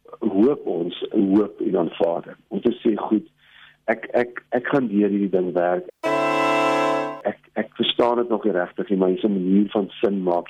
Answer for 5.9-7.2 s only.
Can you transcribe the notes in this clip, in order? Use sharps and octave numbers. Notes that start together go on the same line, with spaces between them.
D3 C4 E4 C5 C#5 E5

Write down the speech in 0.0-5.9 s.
hoop ons hoop en aanvaarding. Te sê goed, ek ek ek gaan deur hierdie ding werk.